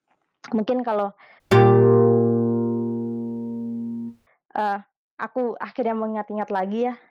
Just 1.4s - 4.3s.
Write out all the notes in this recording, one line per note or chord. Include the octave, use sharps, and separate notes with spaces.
A#2 G4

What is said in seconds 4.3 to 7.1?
uh, aku akhirnya mengingat-ingat lagi ya,